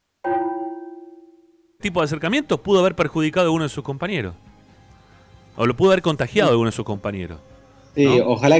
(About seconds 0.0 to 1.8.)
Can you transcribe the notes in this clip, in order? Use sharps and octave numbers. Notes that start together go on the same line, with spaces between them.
E4 F4 C#5 G5 B5